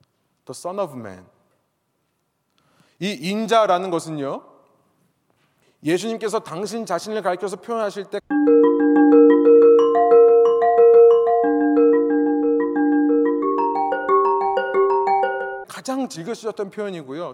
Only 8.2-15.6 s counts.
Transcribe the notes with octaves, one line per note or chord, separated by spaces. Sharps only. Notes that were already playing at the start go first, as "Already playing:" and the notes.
D4
A#4
F4
D4
D4
A#4
F4
A#4
A#4
C6
F5
A#4
A#4
C6
F5
A#4
A#4
C6
F5
D4
D4
A#4
F4
D4
D4
A#4
F4
D4
D4
A#4
F4
G4
A#5
G5
C5
G4
A#5
G5
C5
G4
A#5
G5
C5
C5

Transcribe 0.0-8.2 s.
The Son of Man. 이 인자라는 것은요, 예수님께서 당신 자신을 가리켜서 표현하실 때